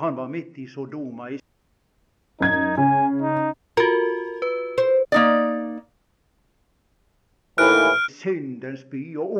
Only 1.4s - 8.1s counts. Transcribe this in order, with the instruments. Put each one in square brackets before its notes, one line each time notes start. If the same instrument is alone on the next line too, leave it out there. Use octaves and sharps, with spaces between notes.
[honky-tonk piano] F#2 G#6 [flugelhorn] D#4
[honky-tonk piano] C#3 [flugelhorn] G#5
[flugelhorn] D#4
[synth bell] F4 F#4 [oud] A#4
[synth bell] B4
[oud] C5
[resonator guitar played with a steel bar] A#3 D#4 D5
[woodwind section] D#2 A2 E3 [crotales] F6 F#6 D7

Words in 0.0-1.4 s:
han var midt i Sodoma, i